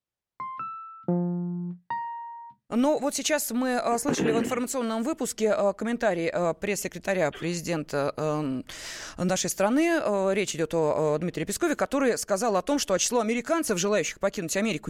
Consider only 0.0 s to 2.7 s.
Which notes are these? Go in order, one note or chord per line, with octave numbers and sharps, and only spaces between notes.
C6
E6
F3
A#5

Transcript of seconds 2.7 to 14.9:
Ну, вот сейчас мы э, слышали в информационном выпуске э, комментарий пресс-секретаря президента нашей страны. Речь идет о Дмитрии Пескове, который сказал о том, что число американцев, желающих покинуть Америку,